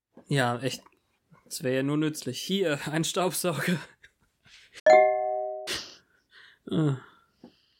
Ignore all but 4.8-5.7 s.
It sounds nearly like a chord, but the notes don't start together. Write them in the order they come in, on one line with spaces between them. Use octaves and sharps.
D#5 F#5 G4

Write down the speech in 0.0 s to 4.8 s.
Ja, echt. Das wäre ja nur nützlich. Hier, ein Staubsauger.